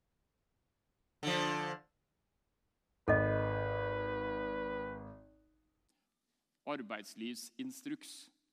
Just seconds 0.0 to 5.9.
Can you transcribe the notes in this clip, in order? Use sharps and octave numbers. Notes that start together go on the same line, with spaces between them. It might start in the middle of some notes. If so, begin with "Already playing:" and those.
D3 F3
G#1 A4 B4 D#5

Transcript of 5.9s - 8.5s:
arbeidslivsinstruks